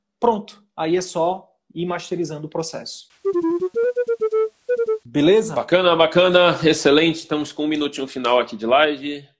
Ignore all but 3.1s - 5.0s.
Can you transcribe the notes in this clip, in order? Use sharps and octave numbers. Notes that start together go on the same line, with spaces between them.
G4
F4
E4
F4
F#4
A#4
B4
B4
A#4
A4
A4
B4
A#4
A4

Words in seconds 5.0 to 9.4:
Beleza? Bacana, bacana, excelente. Estamos com um minutinho final aqui de live.